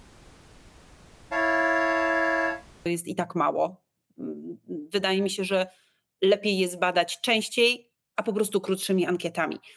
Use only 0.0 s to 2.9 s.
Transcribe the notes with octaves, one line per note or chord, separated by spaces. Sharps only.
E4 C#5 F5 A5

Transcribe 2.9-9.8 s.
jest i tak mało. Wydaje mi się, że lepiej jest badać częściej, a po prostu krótszymi ankietami.